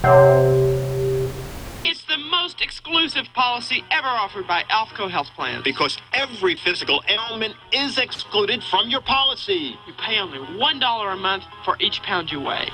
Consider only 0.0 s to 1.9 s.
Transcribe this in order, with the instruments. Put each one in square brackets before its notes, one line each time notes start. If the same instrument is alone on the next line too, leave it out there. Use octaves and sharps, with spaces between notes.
[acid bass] C3 [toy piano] C#5 F#5